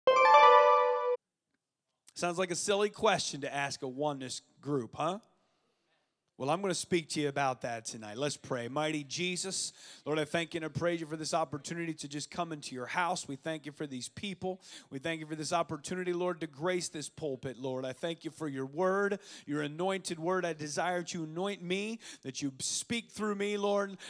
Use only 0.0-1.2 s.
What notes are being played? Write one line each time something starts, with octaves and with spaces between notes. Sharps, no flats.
C5
D6
A5
D5
B4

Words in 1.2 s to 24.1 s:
Sounds like a silly question to ask a oneness group, huh? Well, I'm going to speak to you about that tonight. Let's pray. Mighty Jesus, Lord, I thank you and I praise you for this opportunity to just come into your house. We thank you for these people. We thank you for this opportunity, Lord, to grace this pulpit, Lord. I thank you for your word, your anointed word. I desire to anoint me, that you speak through me, Lord.